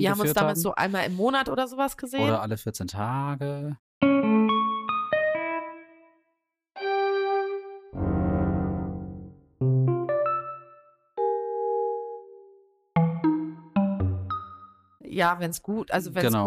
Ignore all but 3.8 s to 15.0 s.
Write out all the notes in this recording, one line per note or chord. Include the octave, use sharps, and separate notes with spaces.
C#4
A3
C#6
D#6
D#5
E4
G4 G5
F#1 D#2
C3
F4
D5
E6
G4 A#4 G#5
E3
D#4
G3
F#2
D#6